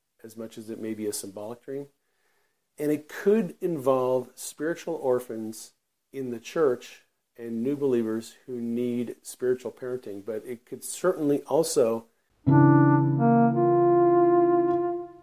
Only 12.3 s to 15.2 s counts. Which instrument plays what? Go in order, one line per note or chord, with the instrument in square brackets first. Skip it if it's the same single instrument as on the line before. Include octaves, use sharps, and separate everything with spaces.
[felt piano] C#3 E3 E4 [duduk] D4
[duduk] A#3
F4